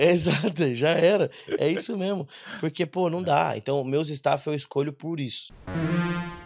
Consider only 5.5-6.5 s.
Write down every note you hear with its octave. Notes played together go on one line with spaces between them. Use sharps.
F#2
E3
D#3
F3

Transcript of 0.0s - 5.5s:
Exato, já era. É isso mesmo. Porque, pô, não dá. Então, meus staff eu escolho por isso.